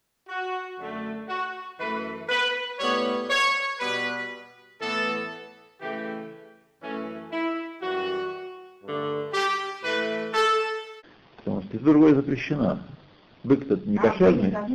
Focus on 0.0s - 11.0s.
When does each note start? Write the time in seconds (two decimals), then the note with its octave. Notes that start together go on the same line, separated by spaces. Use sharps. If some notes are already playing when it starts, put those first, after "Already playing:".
0.28 F#4
0.78 F#2 D3 A3
1.28 F#4
1.79 F#2 E3 A3 B4
2.29 B4
2.79 A2 G3 B3 C#5
3.30 C#5
3.80 B2 G3 B3 B4
4.80 A2 E3 B3 A4
5.81 C#3 E3 A3 G4
6.82 F#2 E3 A3 C#4
7.32 E4
7.82 F#2 E3 G3 F#4
8.83 G2 D3 A3
9.33 G4
9.83 A2 E3 A3 B4
10.34 A4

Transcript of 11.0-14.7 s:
Потому что это другое запрещено. Бык-то не а, кошерный,